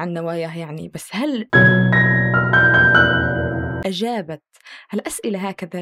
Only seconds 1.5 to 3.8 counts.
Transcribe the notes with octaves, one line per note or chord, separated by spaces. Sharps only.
B2 F#3 G#6
A#6
F6
G6
G6
F#6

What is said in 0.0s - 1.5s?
عن نواياها يعني بس هل